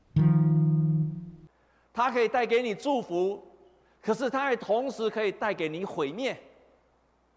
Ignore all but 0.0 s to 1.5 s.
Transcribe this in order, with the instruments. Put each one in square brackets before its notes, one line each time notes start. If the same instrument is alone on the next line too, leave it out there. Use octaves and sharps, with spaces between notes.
[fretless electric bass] D#3 F3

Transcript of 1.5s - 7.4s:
它可以带给你祝福，可是它也同时可以带给你毁灭。